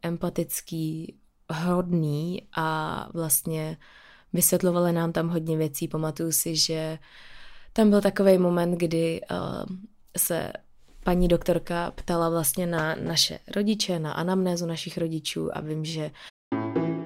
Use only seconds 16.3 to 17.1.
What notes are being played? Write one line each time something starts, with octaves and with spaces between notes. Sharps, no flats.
A2
E3